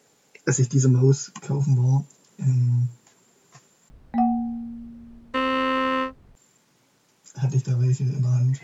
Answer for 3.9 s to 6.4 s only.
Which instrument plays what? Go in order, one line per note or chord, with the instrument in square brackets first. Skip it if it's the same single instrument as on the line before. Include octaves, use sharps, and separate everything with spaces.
[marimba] A#3 F#5
[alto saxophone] C4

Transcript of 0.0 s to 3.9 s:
Als ich diese Maus kaufen war, ähm,